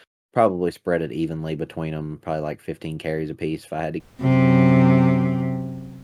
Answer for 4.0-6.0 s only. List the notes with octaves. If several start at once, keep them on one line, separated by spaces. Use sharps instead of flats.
F#2 C3